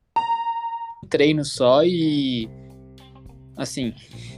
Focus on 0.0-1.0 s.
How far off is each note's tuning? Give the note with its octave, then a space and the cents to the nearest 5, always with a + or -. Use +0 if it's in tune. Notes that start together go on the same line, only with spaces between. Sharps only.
A#5 -20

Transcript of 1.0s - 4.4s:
treino só e assim,